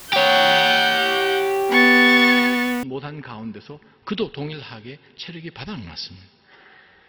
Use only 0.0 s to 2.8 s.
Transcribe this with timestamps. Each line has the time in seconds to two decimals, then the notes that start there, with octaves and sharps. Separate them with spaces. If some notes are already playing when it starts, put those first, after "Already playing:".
0.13 G4 C#5 F#5 G6
1.71 B3 C#6 A6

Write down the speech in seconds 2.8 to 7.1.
못한 가운데서 그도 동일하게 체력이 바닥났습니다.